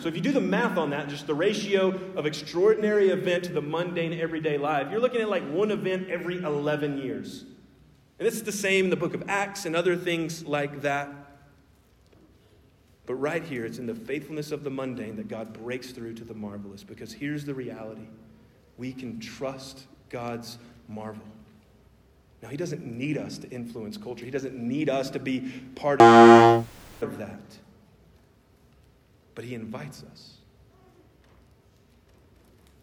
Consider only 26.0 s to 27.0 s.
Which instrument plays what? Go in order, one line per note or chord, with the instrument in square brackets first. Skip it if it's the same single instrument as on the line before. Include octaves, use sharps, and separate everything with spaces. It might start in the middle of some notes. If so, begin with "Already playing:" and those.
Already playing: [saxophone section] A#2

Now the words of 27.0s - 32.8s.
of that. But He invites us.